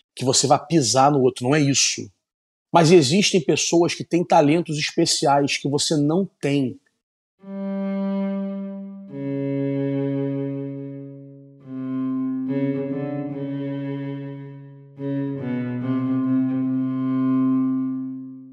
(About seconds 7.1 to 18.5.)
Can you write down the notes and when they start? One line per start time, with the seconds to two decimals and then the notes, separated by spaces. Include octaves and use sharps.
7.44 G3
9.12 C#3
11.63 C3
12.47 C#3
12.89 D3
13.31 C#3
14.98 C#3
15.39 B2
15.82 C3
16.24 C3
16.66 C3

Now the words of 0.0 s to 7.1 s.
que você vai pisar no outro, não é isso. Mas existem pessoas que têm talentos especiais que você não tem.